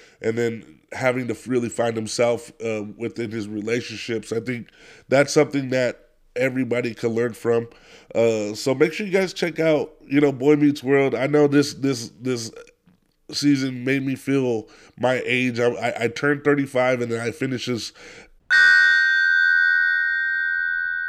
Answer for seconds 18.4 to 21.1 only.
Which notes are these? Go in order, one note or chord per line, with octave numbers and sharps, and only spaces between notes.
F#6 G6 A#6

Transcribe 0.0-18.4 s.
and then having to really find himself uh, within his relationships. I think that's something that everybody can learn from. Uh, so make sure you guys check out, you know, Boy Meets World. I know this this this season made me feel my age. I, I, I turned 35 and then I finished this